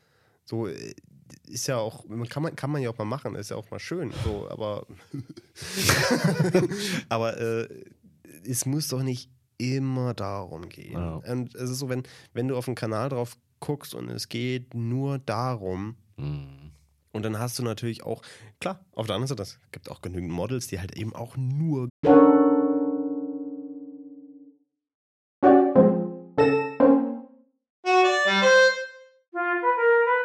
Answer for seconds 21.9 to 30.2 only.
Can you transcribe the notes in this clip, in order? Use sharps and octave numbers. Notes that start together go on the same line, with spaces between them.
C#4 D4 A4 A#4 C#5 F#5
C#4 F#4 G4 D5
F3 G#3 C4
C#3 A4 A#6 E7
A#3 C4 C#4
F#4
D5
G3
C5
F4
B4
A#4
B4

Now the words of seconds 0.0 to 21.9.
So äh, ist ja auch, man kann man, kann man ja auch mal machen, ist ja auch mal schön. So, aber aber äh, es muss doch nicht immer darum gehen. Ja. Und es ist so, wenn, wenn du auf den Kanal drauf guckst und es geht nur darum, Mhm. und dann hast du natürlich auch, klar, auf der anderen Seite, es gibt auch genügend Models, die halt eben auch nur